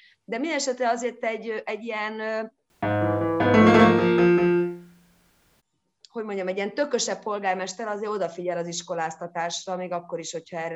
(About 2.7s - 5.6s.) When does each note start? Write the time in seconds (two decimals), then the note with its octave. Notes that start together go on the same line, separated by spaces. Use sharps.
2.83 G#2
3.01 E3
3.21 E3
3.40 G#2 B3
3.54 A3
3.60 F3
3.67 A#3
3.74 A3
3.79 F3 A#3
3.99 F3
4.18 F3
4.38 F3